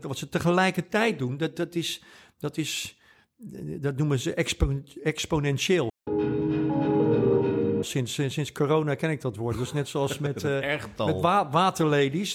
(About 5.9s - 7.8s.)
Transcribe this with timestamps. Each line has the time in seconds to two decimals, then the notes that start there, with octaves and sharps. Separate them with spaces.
6.07 D#2 G#4
6.22 C#3
6.37 D#3
6.54 D#3
6.69 C#2 C#4
6.84 D#3 G#4
7.00 A#2 A#4
7.15 C2 G4
7.30 G2 A#4
7.45 G#1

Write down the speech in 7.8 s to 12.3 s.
Sinds, sinds corona ken ik dat woord. Is net zoals met, getal. met wa waterladies.